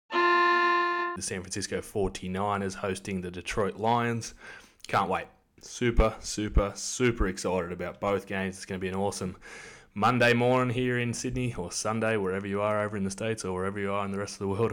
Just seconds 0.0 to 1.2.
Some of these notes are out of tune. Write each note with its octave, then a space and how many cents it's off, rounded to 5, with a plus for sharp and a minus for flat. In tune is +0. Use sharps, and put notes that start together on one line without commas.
F4 +0 A5 +25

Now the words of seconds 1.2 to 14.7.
the San Francisco 49ers hosting the Detroit Lions. Can't wait. Super, super, super excited about both games. It's going to be an awesome Monday morning here in Sydney, or Sunday, wherever you are over in the States, or wherever you are in the rest of the world.